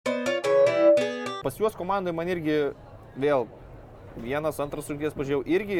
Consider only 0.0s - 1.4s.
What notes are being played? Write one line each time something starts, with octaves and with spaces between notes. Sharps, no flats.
B3 C5 D#5
F4 C#5
C#3 E3 C#5
E3 G3 E4
B3 G#4
G4